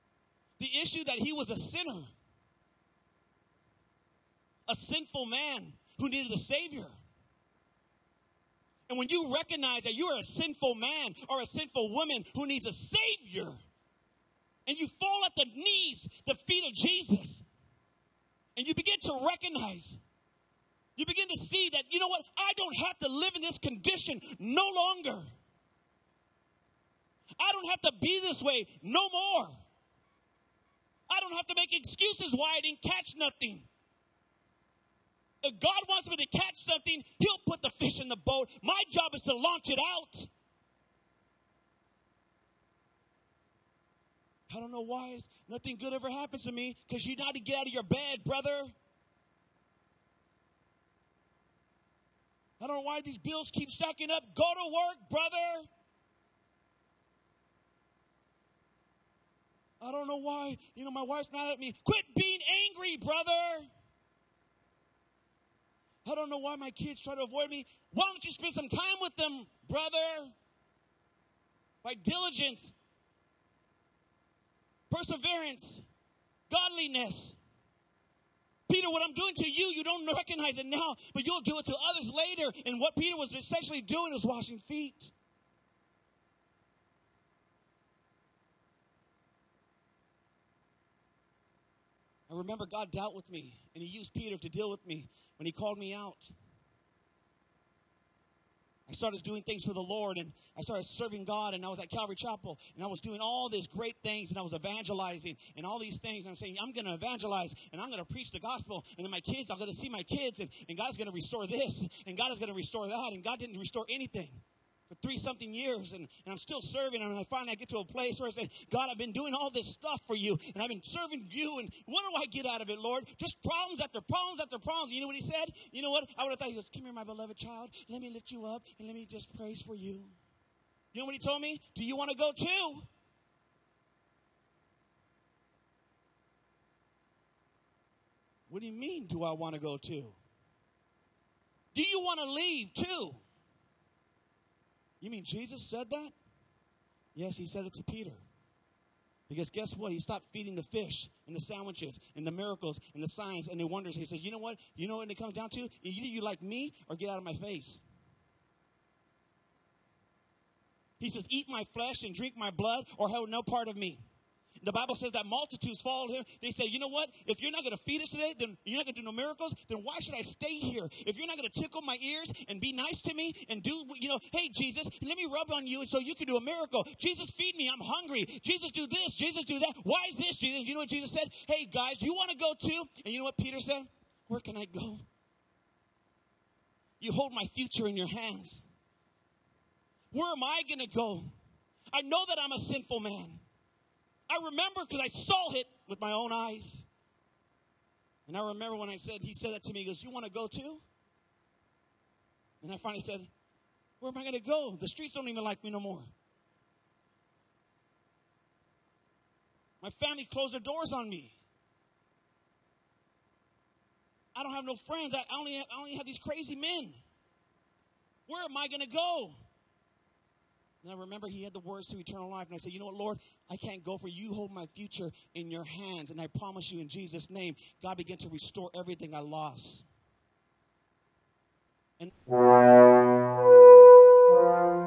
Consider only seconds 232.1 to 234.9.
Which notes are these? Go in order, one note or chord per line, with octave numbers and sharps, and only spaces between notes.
B2
B4
F3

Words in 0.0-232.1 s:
The issue that he was a sinner. A sinful man who needed a savior. And when you recognize that you are a sinful man or a sinful woman who needs a savior, and you fall at the knees, the feet of Jesus, and you begin to recognize, you begin to see that, you know what, I don't have to live in this condition no longer. I don't have to be this way no more. I don't have to make excuses why I didn't catch nothing. If God wants me to catch something, He'll put the fish in the boat. My job is to launch it out. I don't know why nothing good ever happens to me because you need to get out of your bed, brother. I don't know why these bills keep stacking up. Go to work, brother. I don't know why. You know, my wife's mad at me. Quit being angry, brother. I don't know why my kids try to avoid me. Why don't you spend some time with them, brother? By diligence, perseverance, godliness. Peter, what I'm doing to you, you don't recognize it now, but you'll do it to others later. And what Peter was essentially doing was washing feet. I remember God dealt with me, and He used Peter to deal with me when He called me out. I started doing things for the Lord and I started serving God and I was at Calvary Chapel and I was doing all these great things and I was evangelizing and all these things. I'm saying, I'm going to evangelize and I'm going to preach the gospel and then my kids, I'm going to see my kids and, and God's going to restore this and God is going to restore that and God didn't restore anything for three something years and, and I'm still serving and I finally get to a place where I say, God, I've been doing all this stuff for you and I've been serving you and what do I get out of it, Lord? Just problems after problems after problems. You know what he said? You know what? I would have thought he goes, come here, my beloved child. Let me lift you up and let me just praise for you. You know what he told me? Do you want to go too? What do you mean, do I want to go too? Do you want to leave too? You mean Jesus said that? Yes, he said it to Peter. Because guess what? He stopped feeding the fish and the sandwiches and the miracles and the signs and the wonders. He says, You know what? You know what it comes down to? Either you like me or get out of my face. He says, Eat my flesh and drink my blood or have no part of me. The Bible says that multitudes followed him. They say, you know what? If you're not going to feed us today, then you're not going to do no miracles, then why should I stay here? If you're not going to tickle my ears and be nice to me and do, you know, hey, Jesus, let me rub on you so you can do a miracle. Jesus, feed me. I'm hungry. Jesus, do this. Jesus, do that. Why is this, Jesus? You know what Jesus said? Hey, guys, do you want to go too? And you know what Peter said? Where can I go? You hold my future in your hands. Where am I going to go? I know that I'm a sinful man. I remember because I saw it with my own eyes. And I remember when I said, he said that to me, he goes, You want to go too? And I finally said, Where am I going to go? The streets don't even like me no more. My family closed their doors on me. I don't have no friends. I only have, I only have these crazy men. Where am I going to go? And I remember he had the words to eternal life. And I said, You know what, Lord? I can't go for you. Hold my future in your hands. And I promise you in Jesus' name, God began to restore everything I lost. And